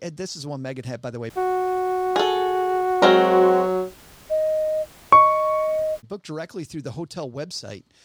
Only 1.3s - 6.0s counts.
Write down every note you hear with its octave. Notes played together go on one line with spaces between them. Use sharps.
F#4
G#4 A4
F#3 G#3 C4 A#4
D#5
D#5 C#6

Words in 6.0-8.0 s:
Book directly through the hotel website.